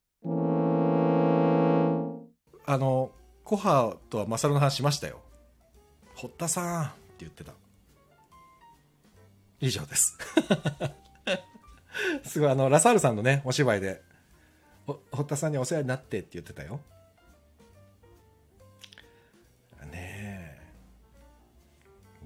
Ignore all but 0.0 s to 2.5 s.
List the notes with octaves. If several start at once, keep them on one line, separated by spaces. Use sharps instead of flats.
E3 A3 A#3 C4 C#4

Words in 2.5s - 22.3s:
あの、コハとはマサルの話しましたよ。堀田さんって言ってた。以上です。すごい、あの、ラサールさんのね、お芝居で、堀田さんにお世話になってって言ってたよ。ねえ。